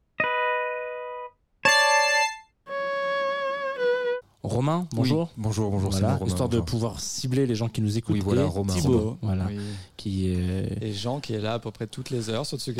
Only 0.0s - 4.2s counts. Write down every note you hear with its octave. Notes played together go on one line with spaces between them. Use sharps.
B4 D#5
C#5 D5 A5 C7
C#5
B4